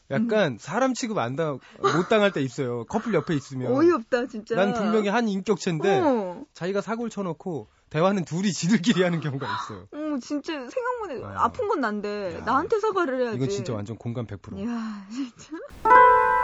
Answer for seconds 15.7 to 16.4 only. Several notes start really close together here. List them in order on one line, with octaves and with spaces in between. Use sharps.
A4 B4 C5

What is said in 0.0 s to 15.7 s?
약간 사람 취급 안 당, 못 당할 때 있어요. 커플 옆에 있으면. 어이없다, 진짜. 난 분명히 한 인격체인데 어, 자기가 사고를 쳐놓고 대화는 둘이 지들끼리 하는 경우가 있어요. 어, 진짜 생각만 해. 어. 아픈 건 난데, 야. 나한테 사과를 해야지. 이건 진짜 완전 공감 100%. 이야, 진짜.